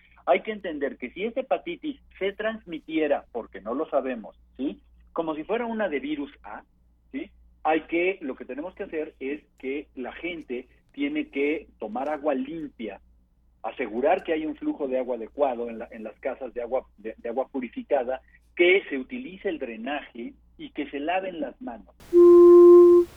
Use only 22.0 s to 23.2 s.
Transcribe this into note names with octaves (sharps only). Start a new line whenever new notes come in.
F4